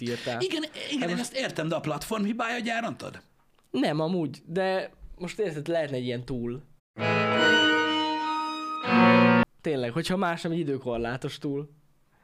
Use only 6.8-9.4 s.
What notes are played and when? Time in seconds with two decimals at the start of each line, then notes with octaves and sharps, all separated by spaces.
6.98 A2 E3 G#3
7.34 D#4 A#4 F#6
7.84 D#4
8.21 D#6
8.82 A#2 F3 F#3 B3